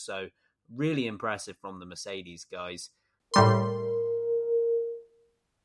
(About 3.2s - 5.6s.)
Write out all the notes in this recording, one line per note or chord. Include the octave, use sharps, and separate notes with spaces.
A2 G3 A#4 C6